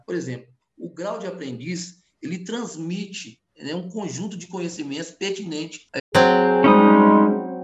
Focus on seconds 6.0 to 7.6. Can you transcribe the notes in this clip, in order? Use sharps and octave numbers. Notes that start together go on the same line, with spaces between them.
F#3 C4 G#4
F3 G3 G#3 C#4 D#4 D#6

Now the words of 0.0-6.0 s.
Por exemplo, o grau de aprendiz ele transmite né, um conjunto de conhecimentos pertinente a